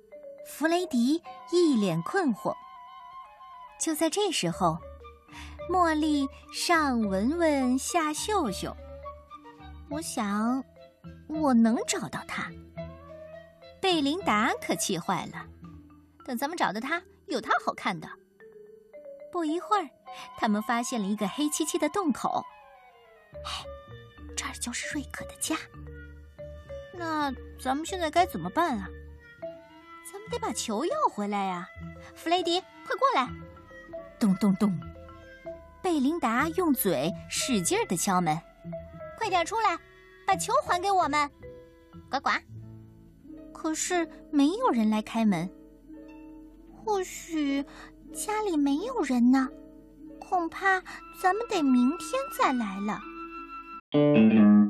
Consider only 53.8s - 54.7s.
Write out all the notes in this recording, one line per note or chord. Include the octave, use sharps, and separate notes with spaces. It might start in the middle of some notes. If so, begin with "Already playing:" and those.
D3
A2
A2
G#2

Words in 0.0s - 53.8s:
弗雷迪一脸困惑。就在这时候，茉莉上闻闻，下嗅嗅。我想，我能找到他。贝琳达可气坏了。等咱们找到他，有他好看的。不一会儿，他们发现了一个黑漆漆的洞口。嘿，这儿就是瑞可的家。那咱们现在该怎么办啊？咱们得把球要回来呀！弗雷迪，快过来！咚咚咚，贝琳达用嘴使劲的敲门。快点出来，把球还给我们！呱呱。可是没有人来开门。或许家里没有人呢，恐怕咱们得明天再来了。